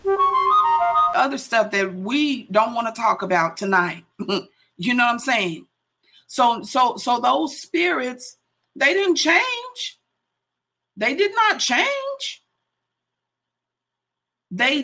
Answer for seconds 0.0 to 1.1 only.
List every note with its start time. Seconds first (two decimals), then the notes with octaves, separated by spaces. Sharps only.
0.05 G4
0.18 C#6
0.33 C6
0.50 D#6
0.63 A#5
0.80 F5
0.94 D#6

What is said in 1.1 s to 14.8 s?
other stuff that we don't want to talk about tonight. you know what I'm saying? So so so those spirits they didn't change. They did not change. They